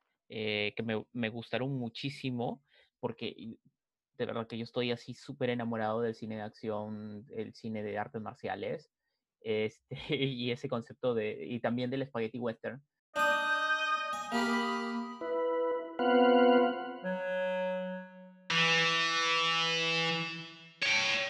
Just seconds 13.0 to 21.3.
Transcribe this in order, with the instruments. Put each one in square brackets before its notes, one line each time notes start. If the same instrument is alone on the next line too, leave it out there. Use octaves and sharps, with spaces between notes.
[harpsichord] D4 D#6 [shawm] D#5 [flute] G6
[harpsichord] G#5 [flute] D#6
[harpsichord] A#3 G4 A#4 [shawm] B5
[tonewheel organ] E4 B4
B3 C4 F4 B4 F5 F#5
[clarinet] F#3
[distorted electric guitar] E3
C#5 G5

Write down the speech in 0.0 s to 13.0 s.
eh, que me, me, gustaron muchísimo, porque de verdad que yo estoy así súper enamorado del cine de acción, el cine de artes marciales, este, y ese concepto de, y también del spaghetti western.